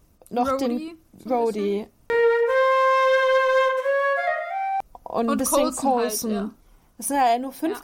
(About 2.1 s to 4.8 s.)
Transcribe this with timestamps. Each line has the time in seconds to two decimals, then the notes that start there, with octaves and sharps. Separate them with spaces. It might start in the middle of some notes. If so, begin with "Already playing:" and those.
Already playing: A#4
2.47 C5
3.77 C5
3.83 C#5
4.17 F5
4.27 D#5
4.38 F5
4.51 G5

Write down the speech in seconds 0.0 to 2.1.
noch Rhodey, den so ein Rhodey